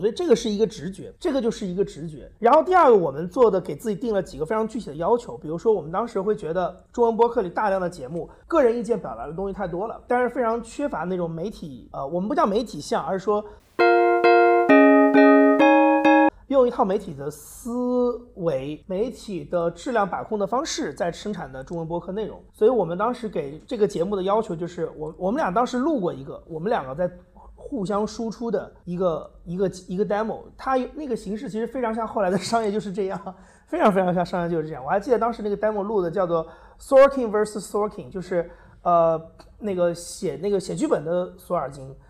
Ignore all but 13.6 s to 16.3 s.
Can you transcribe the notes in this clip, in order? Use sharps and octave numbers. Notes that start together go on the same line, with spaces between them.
F4 A#4 F5
F4 A#4 F5
C#4 G#4 D#5
C#4 G#4 D#5
D#4 C#5 G#5
D#4 C#5 G#5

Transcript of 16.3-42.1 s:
用一套媒体的思维、媒体的质量把控的方式在生产的中文播客内容，所以我们当时给这个节目的要求就是，我我们俩当时录过一个，我们两个在 互相输出的一个一个一个 demo，它那个形式其实非常像后来的商业就是这样，非常非常像商业就是这样。我还记得当时那个 demo 录的叫做 Sorkin vs Sorkin，就是 呃那个写那个写剧本的索尔金。